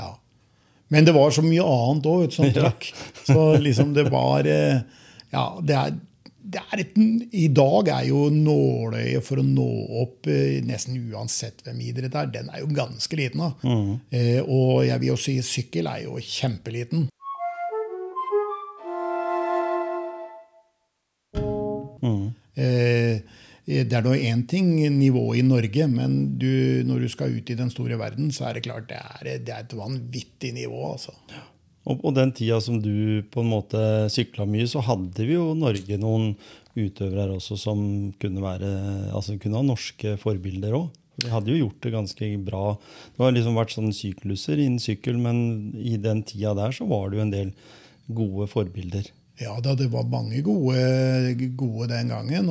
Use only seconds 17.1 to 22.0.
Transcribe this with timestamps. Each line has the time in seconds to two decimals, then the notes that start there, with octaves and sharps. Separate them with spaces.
17.20 C#6
17.37 F5
17.70 A4
17.88 F#4
18.14 C6
18.31 G#4
18.48 D6
18.84 F4 E5 A5
21.35 A#2 C#3 G#3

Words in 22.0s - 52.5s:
Mm. Eh, det er nå én ting nivået i Norge, men du, når du skal ut i den store verden, så er det klart det er, det er et vanvittig nivå. altså. Og på den tida som du på en måte sykla mye, så hadde vi jo Norge noen utøvere også som kunne, være, altså kunne ha norske forbilder òg. Vi hadde jo gjort det ganske bra. Det har liksom vært sånne sykluser innen sykkel, men i den tida der så var det jo en del gode forbilder. Ja da, det var mange gode, gode den gangen.